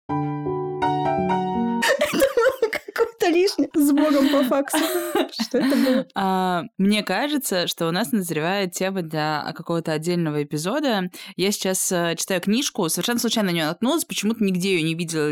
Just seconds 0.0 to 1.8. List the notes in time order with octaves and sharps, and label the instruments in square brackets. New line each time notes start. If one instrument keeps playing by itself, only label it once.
[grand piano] D3 [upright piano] G5 B5
[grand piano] F#4
[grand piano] D3 [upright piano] F#5 A#5
[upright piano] E5 G5
[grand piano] F#3
[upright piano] F#5 A#5
[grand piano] A#3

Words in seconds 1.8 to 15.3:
Лишний с Богом по факсу. Что это было? А, Мне кажется, что у нас назревает тема для какого-то отдельного эпизода. Я сейчас э, читаю книжку, совершенно случайно на нее наткнулась, почему-то нигде ее не видела,